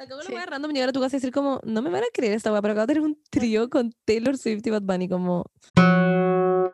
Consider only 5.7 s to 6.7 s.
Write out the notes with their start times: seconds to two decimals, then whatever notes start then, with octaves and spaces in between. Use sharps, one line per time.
5.77 F3 F#3